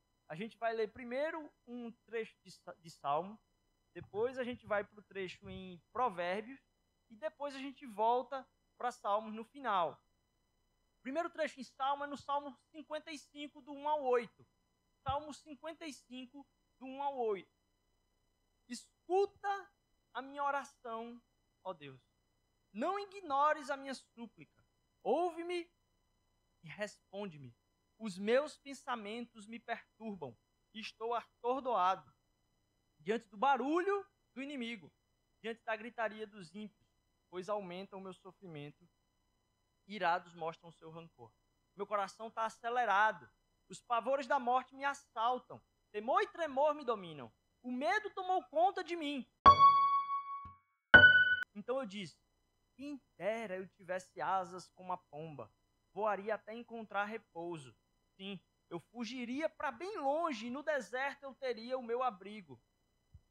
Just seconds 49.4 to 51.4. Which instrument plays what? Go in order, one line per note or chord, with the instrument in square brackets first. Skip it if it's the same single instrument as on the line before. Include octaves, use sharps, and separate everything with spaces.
[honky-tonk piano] C#6
F#6